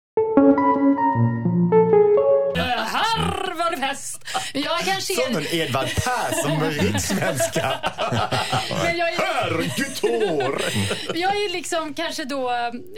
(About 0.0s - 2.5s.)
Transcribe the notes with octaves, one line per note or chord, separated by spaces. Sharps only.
A4
C#4
B5
C#4
A#5
A#2
F3
A4
G#4
C#5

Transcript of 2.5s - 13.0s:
Här var det fest! Jag kanske Som en är... Edvard Persson med rikssvenska. Men jag är, Herregud jag är liksom kanske då eh,